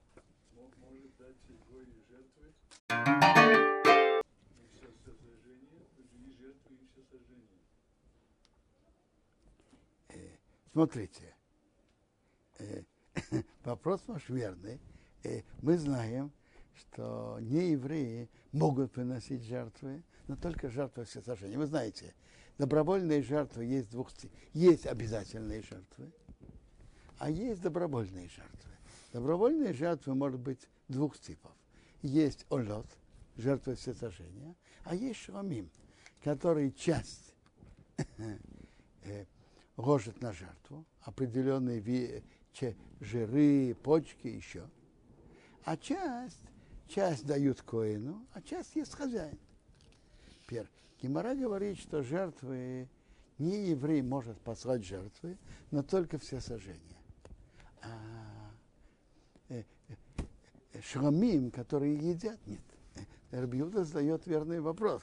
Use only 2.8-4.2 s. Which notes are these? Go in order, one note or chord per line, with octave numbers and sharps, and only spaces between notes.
A#2
C#3
F2 D5 D#5 G5 A#5
A3 A#3 F#4 D5 D#5
G4
G4 A4 C5 D#5 F5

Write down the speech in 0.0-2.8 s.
Мо- Может дать его и жертвы,